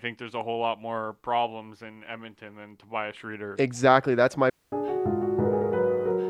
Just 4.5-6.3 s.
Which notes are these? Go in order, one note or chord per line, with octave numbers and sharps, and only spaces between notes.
D4 G#4
F#4
G#2 F4
F#4
G#2 B4
A#4
G#4
A#4
F#3 B4
F#3 A#4